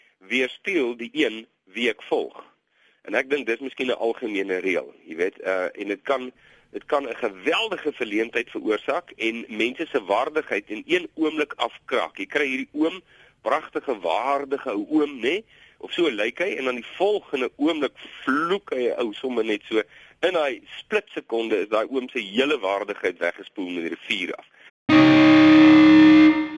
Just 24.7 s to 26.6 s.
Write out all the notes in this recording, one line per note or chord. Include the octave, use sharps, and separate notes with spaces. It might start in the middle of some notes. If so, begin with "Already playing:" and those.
D#4 C#5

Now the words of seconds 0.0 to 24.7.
weerspieël die een wie ek volg. En ek dink dis miskien 'n algemene reël, jy weet, uh en dit kan dit kan 'n geweldige verleentheid veroorsaak en mense se waardigheid in een oomblik afkraak. Jy kry hierdie oom, pragtige waardige ou oom, nê? Nee? Of so lyk hy en dan die volgende oomblik vloek hy 'n ou sommer net so in daai splitsekonde is daai oom se hele waardigheid weggespoel met die rivier af.